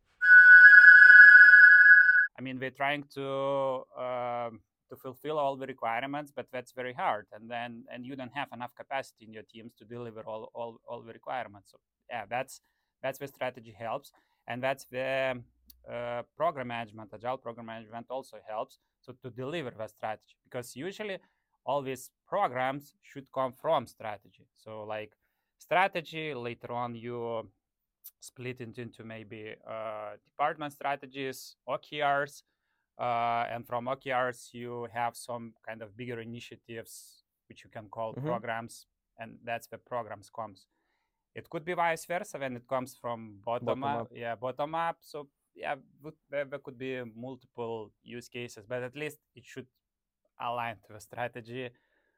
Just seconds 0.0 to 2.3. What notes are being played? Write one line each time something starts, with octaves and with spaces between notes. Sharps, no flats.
F#6 G#6